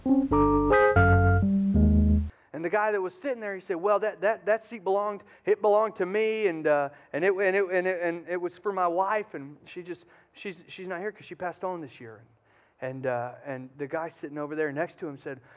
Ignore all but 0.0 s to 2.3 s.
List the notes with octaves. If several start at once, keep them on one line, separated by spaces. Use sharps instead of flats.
C4 C#4
G1 D4 A4 A#5 D6
G#4 C5 G#5 D#6 G6 B6
G1 F#2 A4 F5 F6
G3
D#2 G#3